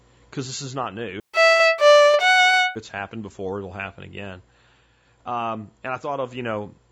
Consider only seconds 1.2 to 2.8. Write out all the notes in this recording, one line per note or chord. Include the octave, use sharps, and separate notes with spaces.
E5
D5
F#5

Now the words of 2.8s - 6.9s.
It's happened before. It'll happen again. Um, and I thought of, you know,